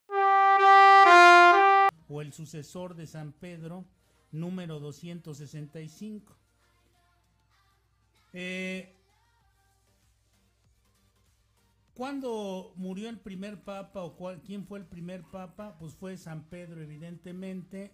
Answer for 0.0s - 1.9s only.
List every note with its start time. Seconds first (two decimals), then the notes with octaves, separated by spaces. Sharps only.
0.12 G4
0.59 G4
1.06 F4
1.53 G4